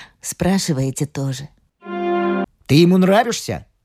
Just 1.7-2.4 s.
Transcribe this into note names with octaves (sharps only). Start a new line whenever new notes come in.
G3 C4 F4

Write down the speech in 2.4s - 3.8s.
«Ты ему нравишься?»—